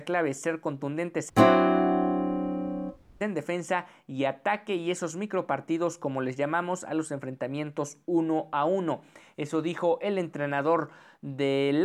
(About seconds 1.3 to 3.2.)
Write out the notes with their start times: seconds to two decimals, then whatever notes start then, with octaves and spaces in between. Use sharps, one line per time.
1.36 F#3 C4 D4 E4 F#4